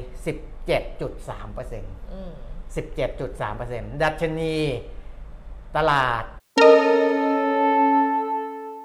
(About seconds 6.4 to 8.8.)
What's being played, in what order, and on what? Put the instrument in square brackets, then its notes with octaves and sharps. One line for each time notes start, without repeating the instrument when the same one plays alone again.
[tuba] C#4 [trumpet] A4 [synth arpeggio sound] A#4 D#5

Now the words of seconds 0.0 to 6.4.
17.3%อืม 17.3%ดัชนี ตลาด